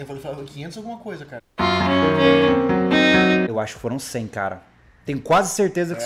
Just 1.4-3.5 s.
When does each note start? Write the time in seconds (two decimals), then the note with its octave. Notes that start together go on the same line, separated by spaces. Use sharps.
1.59 F#2 F4
1.80 F#2
1.88 C#4
2.02 D#3
2.18 C#4
2.24 A#3
2.47 C4
2.69 F#3
2.91 C4 D#4
3.14 F#3